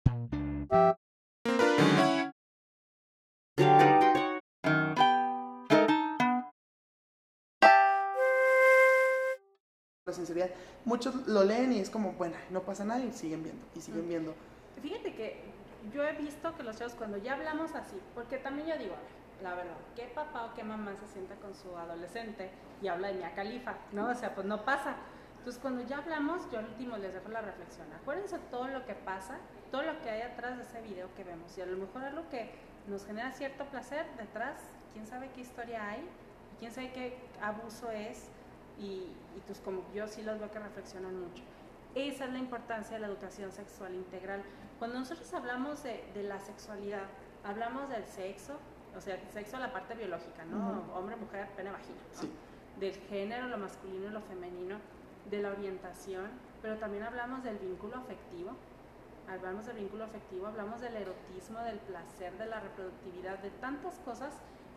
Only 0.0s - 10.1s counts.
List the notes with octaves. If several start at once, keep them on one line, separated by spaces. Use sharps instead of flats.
A#2
C#2 D4
G2 F3 G4 E5
A#3 C4
D4 F4 A#4 B4
D3 D#3 F#3 G#3 C#4
C#4 E4 C#5 F#5
D3 F#3 G4 F5
G3 D#4 B4 D5
F#4 G5 C6
C#5 F#5
F#2 D#3
B3 G4 G5
G#3 A3 D#4 A4 A#4
D#4 A5
B3
G4 E5 A5
C5